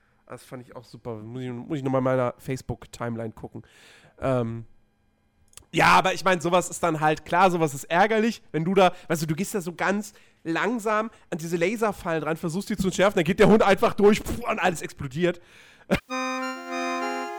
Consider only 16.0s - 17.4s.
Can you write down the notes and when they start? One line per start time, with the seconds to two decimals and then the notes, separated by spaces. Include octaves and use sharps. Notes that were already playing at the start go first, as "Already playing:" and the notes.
16.10 C4 D#6
16.42 F6
16.56 F4
16.71 D#6
17.01 G#4 F6